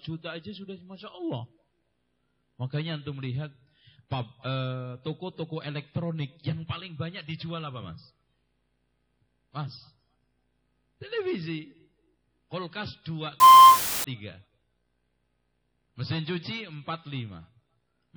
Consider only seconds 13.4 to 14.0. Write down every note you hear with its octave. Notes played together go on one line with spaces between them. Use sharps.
C6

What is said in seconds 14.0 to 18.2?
3 Mesin cuci 45.